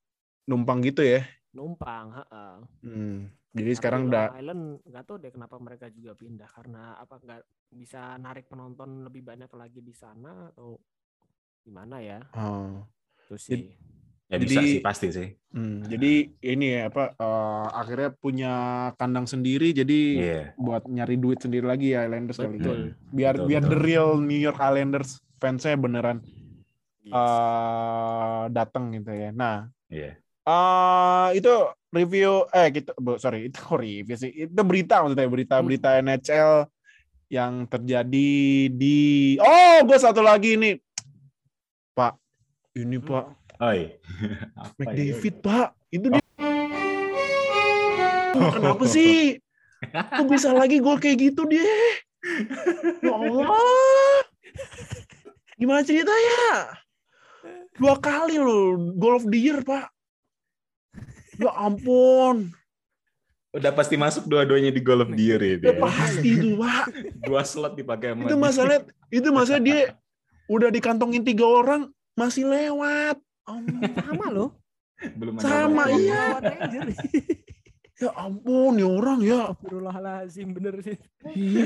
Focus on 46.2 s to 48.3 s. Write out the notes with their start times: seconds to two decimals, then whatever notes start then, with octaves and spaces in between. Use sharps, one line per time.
46.39 D4
46.73 G4
47.14 C#5
47.51 G#4
47.91 F#4